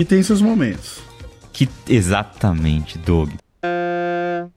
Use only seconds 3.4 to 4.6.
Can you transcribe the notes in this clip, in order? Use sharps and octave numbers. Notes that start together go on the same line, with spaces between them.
F3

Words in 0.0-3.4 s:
Que tem seus momentos. Que exatamente, Doug.